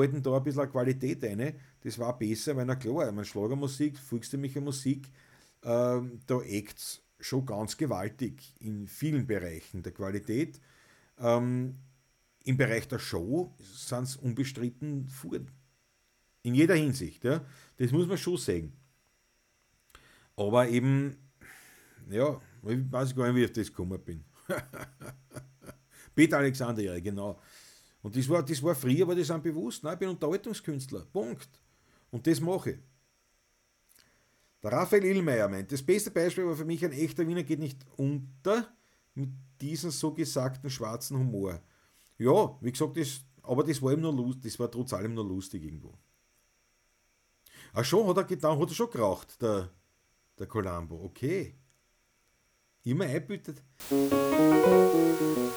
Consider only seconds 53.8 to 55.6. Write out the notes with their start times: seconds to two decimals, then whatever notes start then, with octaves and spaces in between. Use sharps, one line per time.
53.91 C#3
54.11 C#3 C#4
54.32 D#4
54.38 D#3
54.51 F#4 A#4
54.63 F#3 B4
54.72 F#4 A#4
54.93 E3
55.20 D#3
55.36 B2